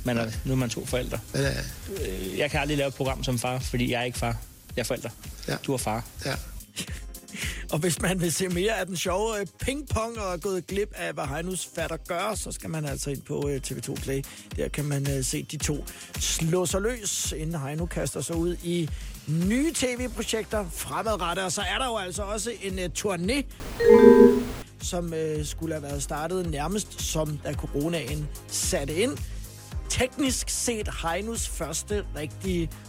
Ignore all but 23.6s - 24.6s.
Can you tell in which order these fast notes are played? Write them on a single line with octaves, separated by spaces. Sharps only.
A#4 G#4 A3 B3 G4